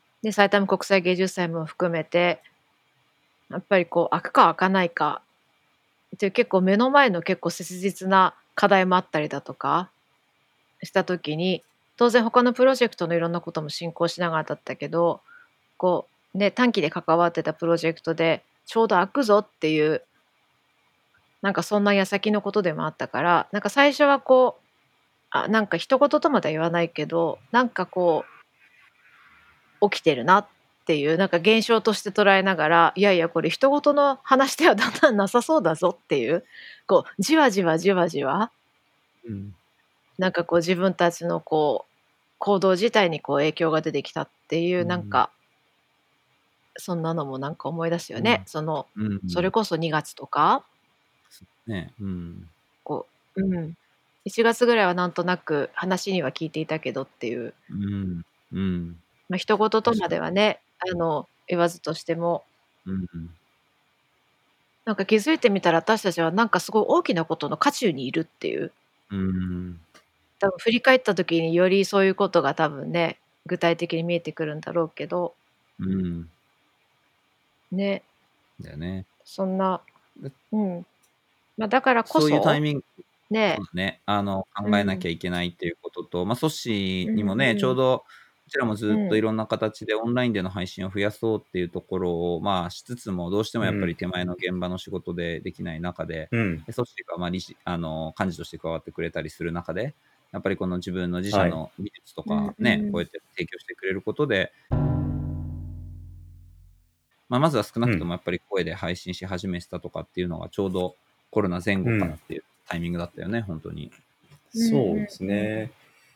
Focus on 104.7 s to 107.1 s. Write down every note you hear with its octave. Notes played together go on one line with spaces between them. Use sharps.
F1 B2 D3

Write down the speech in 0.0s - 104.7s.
ね、埼玉国際芸術祭も含めてやっぱりこう開くか開かないかっていう結構目の前の結構切実な課題もあったりだとかした時に当然他のプロジェクトのいろんなことも進行しながらだったけどこうね短期で関わってたプロジェクトでちょうど開くぞっていうなんかそんな矢先のことでもあったからなんか最初はこうあなんか一言とまでは言わないけどなんかこう起きてるなっていうなんか現象として捉えながらいやいやこれ人事の話ではだんだんなさそうだぞっていうこうじわじわじわじわうん。なんかこう自分たちのこう行動自体にこう影響が出てきたっていううんなんか、そんなのもなんか思い出すよね、うんそのうん、それこそ2月とか ね、うん。こう、うん、1月ぐらいはなんとなく話には聞いていたけどっていううん。うん。まあ一言とまではねあの言わずとしても。うん。なんか気づいてみたら私たちはなんかすごい大きなことの渦中にいるっていう。うん。多分振り返った時によりそういうことが多分ね具体的に見えてくるんだろうけど。うん。ね。だよね。そんなでうん。まあだからこそそういうタイミング。ね。ね、あの考えなきゃいけないっていうことと、まあ、組織にもね、うんうん。ちょうどちらもずっといろんな形でオンラインでの配信を増やそうっていうところを、まあ、しつつも、どうしてもやっぱり手前の現場の仕事でできない中で、うん。で組織がまあ理事あの幹事として加わってくれたりする中で、やっぱりこの自分の自社の技術とかね、うんうんこうやって提供してくれることで、